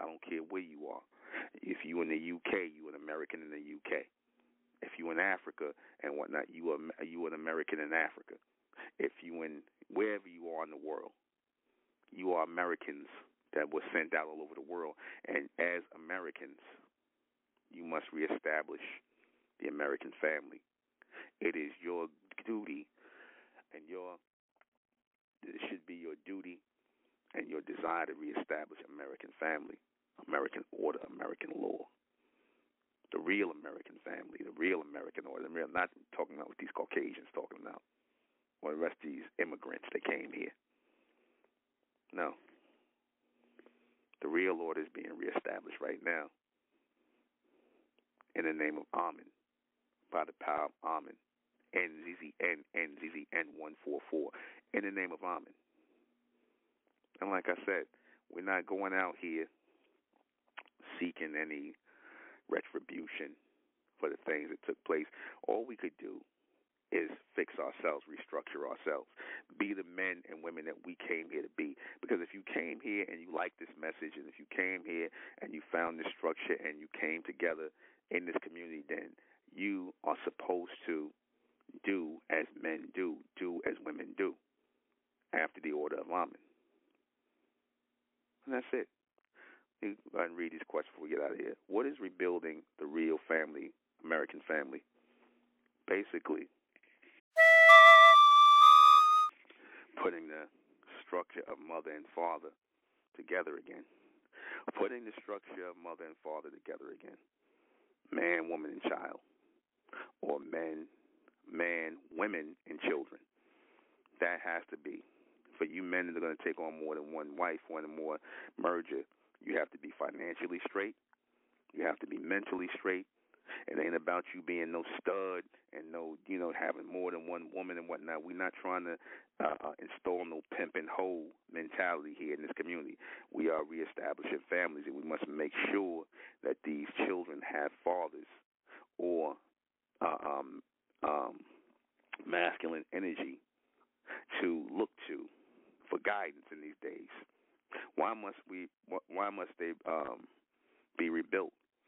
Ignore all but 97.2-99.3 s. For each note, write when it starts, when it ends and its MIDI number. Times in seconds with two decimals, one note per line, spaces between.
97.37 98.12 76
97.69 98.98 86
98.61 99.25 87